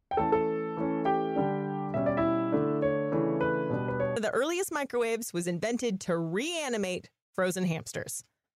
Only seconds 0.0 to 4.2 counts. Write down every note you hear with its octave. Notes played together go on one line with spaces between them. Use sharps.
G5
E3 A3 C#4 A4 A5
A4 A5
E3 A3 C#4
G4 G5
D3 G3 D4
B2 G3 C#4 E5
D5
E4 E5
D3 A3 D4
C#5
C#3 E3 A3 D4
B4
B2 G3 D4
B4
C#5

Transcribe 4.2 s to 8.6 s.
of the earliest microwaves was invented to reanimate frozen hamsters.